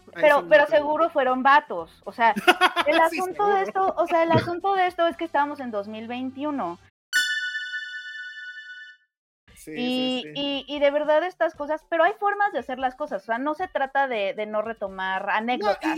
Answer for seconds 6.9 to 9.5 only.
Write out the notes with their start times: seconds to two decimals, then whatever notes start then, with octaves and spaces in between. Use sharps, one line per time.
7.13 F#6 A6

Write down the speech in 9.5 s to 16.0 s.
Sí, y, sí, sí. Y, y de verdad estas cosas, pero hay formas de hacer las cosas. O sea, no se trata de, de no retomar No, anécdotas.